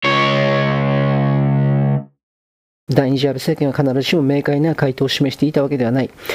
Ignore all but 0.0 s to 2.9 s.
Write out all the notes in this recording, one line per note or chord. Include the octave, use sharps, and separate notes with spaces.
C#2 C#5